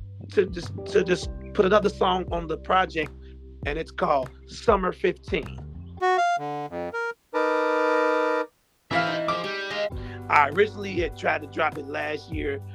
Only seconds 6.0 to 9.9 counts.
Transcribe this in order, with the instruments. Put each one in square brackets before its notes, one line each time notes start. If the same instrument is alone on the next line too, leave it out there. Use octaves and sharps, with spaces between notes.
[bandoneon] F#4
F5
D3
F2
A#4
[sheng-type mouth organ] D#4 A#4 B4 A5 A#5 D6
[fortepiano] E3 E4 F5 [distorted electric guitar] C5 E5
[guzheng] D#4
[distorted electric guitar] F3 [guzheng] G#4 [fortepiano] D6
[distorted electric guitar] G3 [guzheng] G4
[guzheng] G#3 [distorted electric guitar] D#5 F5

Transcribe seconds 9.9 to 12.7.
I originally had tried to drop it last year.